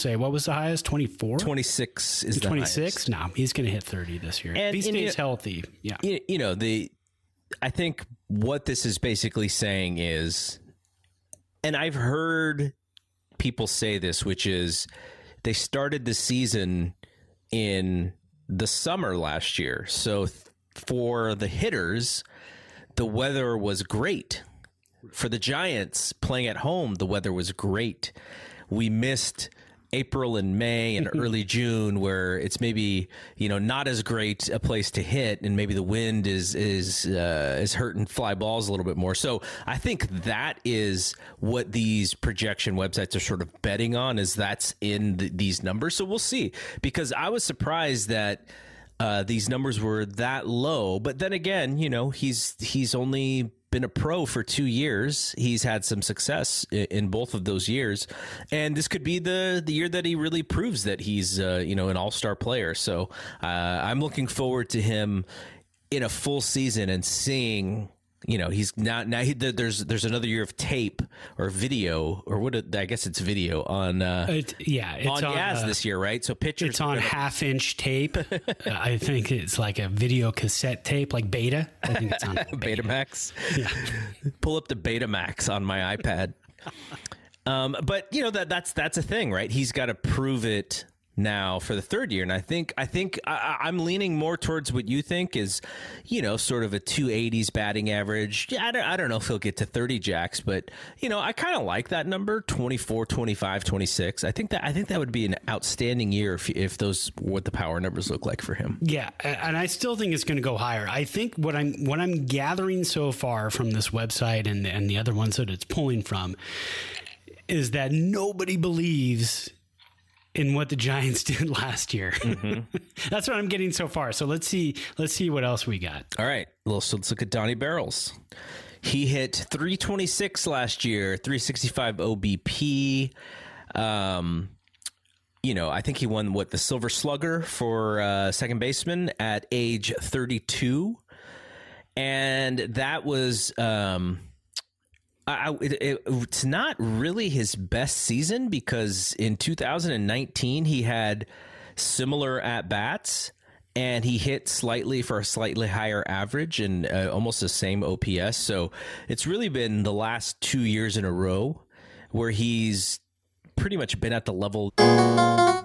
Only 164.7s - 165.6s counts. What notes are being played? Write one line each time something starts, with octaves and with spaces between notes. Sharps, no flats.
A#2 G#3 B3 G#4
F#4
F4
F4
F#4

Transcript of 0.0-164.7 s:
say, what was the highest? 24? 26 is 26? No, he's going to hit 30 this year. And, if he stays you know, healthy. Yeah. You know, the, I think what this is basically saying is, and I've heard people say this, which is they started the season in the summer last year. So for the hitters, the weather was great. For the Giants playing at home, the weather was great. We missed April and May and early June where it's maybe you know not as great a place to hit and maybe the wind is is uh, is hurting fly balls a little bit more. So I think that is what these projection websites are sort of betting on is that's in the, these numbers. So we'll see because I was surprised that. Uh, these numbers were that low, but then again, you know, he's he's only been a pro for two years. He's had some success in both of those years, and this could be the the year that he really proves that he's uh, you know an all star player. So uh, I'm looking forward to him in a full season and seeing you know he's now now he, there's there's another year of tape or video or what I guess it's video on uh it, yeah it's on, on Yaz uh, this year right? So pictures it's on half inch tape. I think it's like a video cassette tape like beta. I think it's on Betamax yeah. Pull up the Betamax on my iPad. Um but you know that that's that's a thing right? He's got to prove it now for the third year. And I think I think I, am leaning more towards what you think is, you know, sort of a 280s batting average. Yeah, I don't, I don't know if he'll get to 30 jacks, but you know, I kind of like that number 24, 25, 26. I think that I think that would be an outstanding year if if those what the power numbers look like for him. Yeah, and I still think it's going to go higher. I think what I'm what I'm gathering so far from this website and and the other ones that it's pulling from is that nobody believes in what the Giants did last year. Mm-hmm. That's what I'm getting so far. So let's see. Let's see what else we got. All right. Well, so let's look at Donnie Barrels. He hit 326 last year, 365 OBP. Um, you know, I think he won what the Silver Slugger for uh, second baseman at age 32, and that was. Um, I, it, it, it's not really his best season because in 2019 he had similar at bats and he hit slightly for a slightly higher average and uh, almost the same OPS. So it's really been the last two years in a row where he's pretty much been at the level